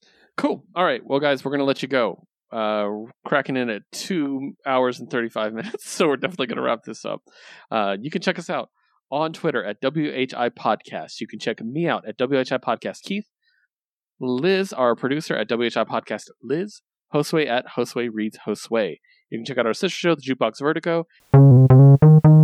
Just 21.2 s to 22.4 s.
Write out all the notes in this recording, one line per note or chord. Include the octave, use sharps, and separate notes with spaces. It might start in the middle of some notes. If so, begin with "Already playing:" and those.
C#3
B2
C3
C3
C#3
D#3
D#3